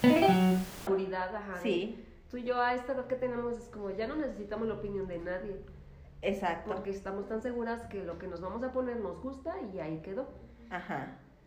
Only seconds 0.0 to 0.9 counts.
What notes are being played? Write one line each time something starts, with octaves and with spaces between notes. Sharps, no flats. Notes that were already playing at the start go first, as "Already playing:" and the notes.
B3
D#4
E4
G4
F#3